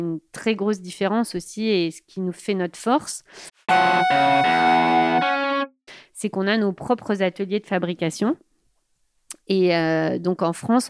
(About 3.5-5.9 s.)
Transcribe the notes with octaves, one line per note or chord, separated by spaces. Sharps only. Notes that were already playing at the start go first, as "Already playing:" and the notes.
F3 F#3 F#5
C#3
E2
C#4